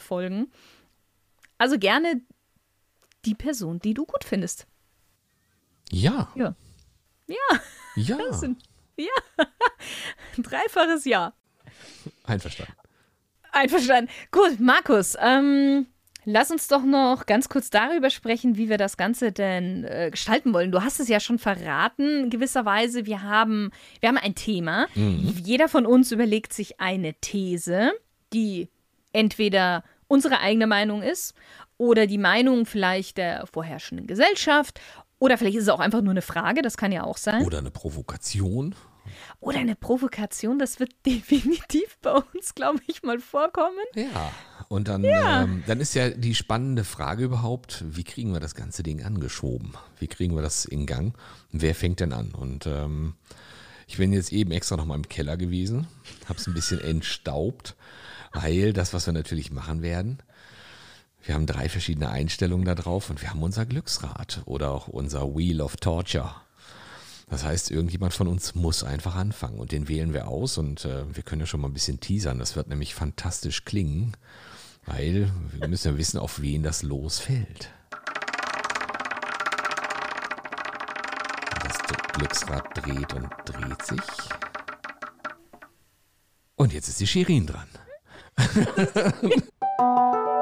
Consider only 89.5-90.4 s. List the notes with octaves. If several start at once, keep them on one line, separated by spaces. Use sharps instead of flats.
G5
B3
B3
A4
D5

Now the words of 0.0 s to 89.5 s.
Folgen. Also gerne die Person, die du gut findest. Ja. Ja. Ja. Ja. Sind, ja. Dreifaches Ja. Einverstanden. Einverstanden. Gut, Markus, ähm, lass uns doch noch ganz kurz darüber sprechen, wie wir das Ganze denn äh, gestalten wollen. Du hast es ja schon verraten, gewisserweise. Wir haben, wir haben ein Thema. Mhm. Jeder von uns überlegt sich eine These, die entweder unsere eigene Meinung ist oder die Meinung vielleicht der vorherrschenden Gesellschaft oder vielleicht ist es auch einfach nur eine Frage, das kann ja auch sein. Oder eine Provokation. Oder eine Provokation, das wird definitiv bei uns, glaube ich, mal vorkommen. Ja, und dann, ja. Ähm, dann ist ja die spannende Frage überhaupt, wie kriegen wir das ganze Ding angeschoben? Wie kriegen wir das in Gang? wer fängt denn an? Und ähm, ich bin jetzt eben extra noch mal im Keller gewesen, habe es ein bisschen entstaubt, weil das, was wir natürlich machen werden, wir haben drei verschiedene Einstellungen da drauf und wir haben unser Glücksrad oder auch unser Wheel of Torture. Das heißt, irgendjemand von uns muss einfach anfangen und den wählen wir aus und äh, wir können ja schon mal ein bisschen teasern. Das wird nämlich fantastisch klingen, weil wir müssen ja wissen, auf wen das losfällt. Das Glücksrad dreht und dreht sich. Und jetzt ist die Shirin dran.